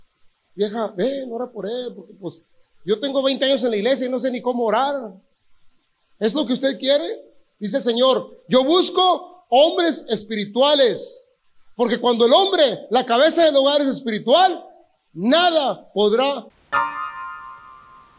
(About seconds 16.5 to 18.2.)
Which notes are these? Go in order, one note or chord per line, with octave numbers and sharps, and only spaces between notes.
A#5 C6 D6 D#6 F6 A6